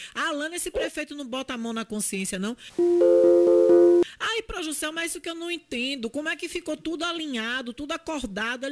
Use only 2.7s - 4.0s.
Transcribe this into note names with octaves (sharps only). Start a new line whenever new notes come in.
F4
A4 C5
F4
A4 C5
F4